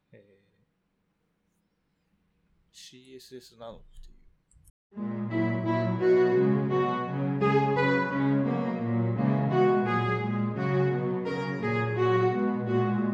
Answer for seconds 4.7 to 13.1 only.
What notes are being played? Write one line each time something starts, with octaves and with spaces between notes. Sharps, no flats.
A#2 G#3
A#2 F#3 E4
A#2 F#3 E4
B2 F#3 F#4
C#3 G#3
B2 F#3 F#4
C#3 F#3
C#3 G#3 G#4
C#3 F#3 B4
C#3 G#3 C#4
B2 F#3 A#3
A#2 F#3
C#3 E3 G#3 A#3
B2 G#3 F#4
A#2 F#3 G#4
A#2 G#3
C#3 F#3 F#4
B2 F#3
C#3 F#3 A#4
A#2 F#3 G#4
A#2 F#3 F#4
B2 G#3
A#2 G#3 F#4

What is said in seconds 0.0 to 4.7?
えー、CSS ナノっていう